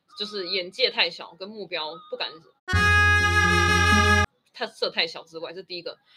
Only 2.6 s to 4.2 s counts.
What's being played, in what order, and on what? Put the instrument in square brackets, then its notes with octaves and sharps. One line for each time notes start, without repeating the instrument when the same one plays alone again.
[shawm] F#4
[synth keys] F2 [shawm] G#4
[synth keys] F2
F2
F2
F2
G#3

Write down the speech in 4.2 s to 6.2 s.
太设太小之外，这第一个。